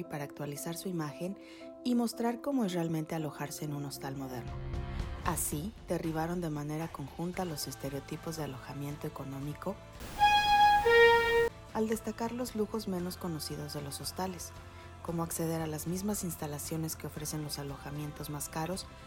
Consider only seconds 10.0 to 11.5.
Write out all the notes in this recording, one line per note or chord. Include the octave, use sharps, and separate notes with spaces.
G#5
A#4